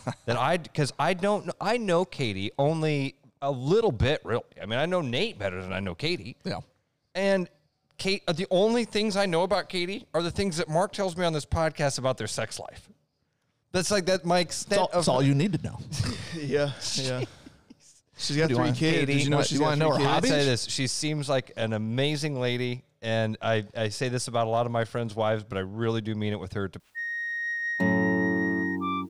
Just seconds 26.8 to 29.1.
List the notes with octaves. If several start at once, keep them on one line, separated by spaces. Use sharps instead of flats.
A#6
F#2 A2
D6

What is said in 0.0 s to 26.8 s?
that I, because I don't, I know Katie only a little bit, really. I mean, I know Nate better than I know Katie. yeah. And Kate, uh, the only things I know about Katie are the things that Mark tells me on this podcast about their sex life. That's like that. My That's extent all, of that's all you need to know. yeah, yeah. She's got do three want? kids. Katie, Did you know what- she's you got wanna know three her I'd kids? hobbies? say this. She seems like an amazing lady. And I, I say this about a lot of my friends' wives, but I really do mean it with her. To